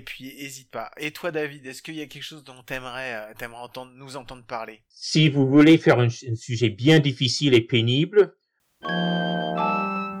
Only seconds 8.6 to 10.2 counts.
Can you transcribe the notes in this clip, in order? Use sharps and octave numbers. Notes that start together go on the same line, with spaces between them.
D#2 F3 C#6 G6 G#6
G3 G#5 A5 D6 E6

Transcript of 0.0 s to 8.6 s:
et puis hésite pas. Et toi, David, est-ce qu'il y a quelque chose dont t'aimerais, euh, t'aimerais entendre, nous entendre parler? Si vous voulez faire un, un sujet bien difficile et pénible,